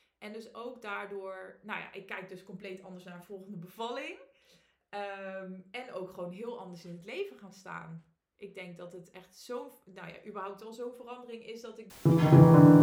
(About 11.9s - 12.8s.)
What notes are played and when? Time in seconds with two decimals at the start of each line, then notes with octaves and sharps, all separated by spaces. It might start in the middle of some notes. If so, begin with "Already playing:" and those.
12.05 E3
12.22 D#3
12.32 E3
12.38 D#3
12.54 D3